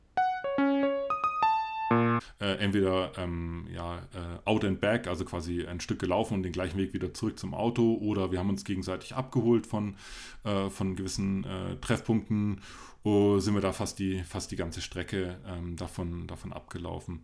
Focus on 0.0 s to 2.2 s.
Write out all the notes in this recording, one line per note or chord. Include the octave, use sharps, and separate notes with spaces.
F#5
C#5
C#4
C#5
D#6
D#6
A5
A#2